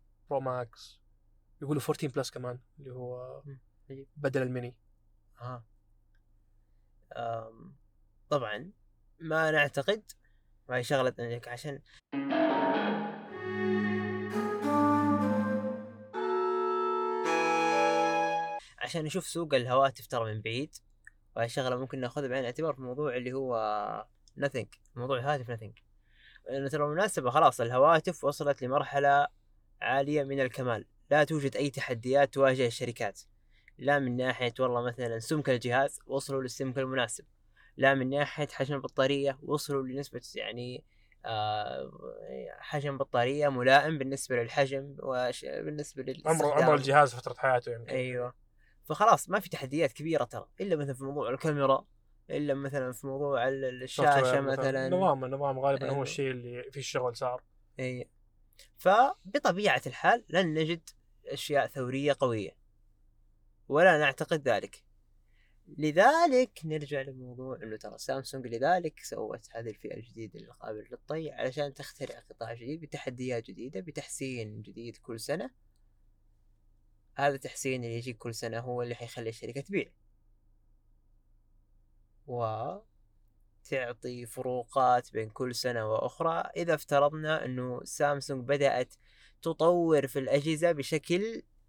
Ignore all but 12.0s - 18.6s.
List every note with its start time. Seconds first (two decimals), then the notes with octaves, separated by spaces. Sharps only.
12.13 C#3
12.30 E2 C4 D#4 E5 F5
12.48 C2 D3 C#4 G4 A#4
12.74 A#2 D3 E3 G#3 A#4 G#5
13.29 G#2 F#4 G#4
14.31 A3 B3 G#4
14.63 G#2 A3 A#3 D4
15.20 C5
16.14 A#3 F#4 A4
17.25 E3 G#5
17.72 D5